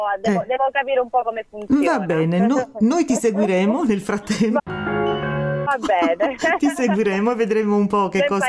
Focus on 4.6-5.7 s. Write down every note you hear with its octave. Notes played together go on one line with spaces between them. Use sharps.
G#1 F#4 F6
F4 G#4 C#5
D2 F#4 F#7
D2 F#4 C#5 G6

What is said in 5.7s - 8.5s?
Va bene. ti seguiremo e vedremo un po' che Lo cosa.